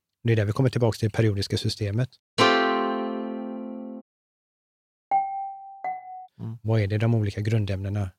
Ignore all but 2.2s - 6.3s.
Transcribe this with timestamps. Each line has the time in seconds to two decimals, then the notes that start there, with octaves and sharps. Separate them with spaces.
2.38 A3 C4 F4 G4
5.11 G5
5.84 F#5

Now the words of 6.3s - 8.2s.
Mm. Vad är det de olika grundämnena?